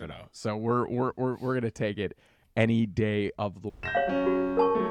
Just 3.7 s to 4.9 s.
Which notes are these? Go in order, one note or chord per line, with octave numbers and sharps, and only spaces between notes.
G6 A#6 E7
C#5 F5
F#3 C#4
F#4
A#4 A5 C#6
F#3 A3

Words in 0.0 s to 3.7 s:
and and zero. So we're we're we're we're gonna take it any day of the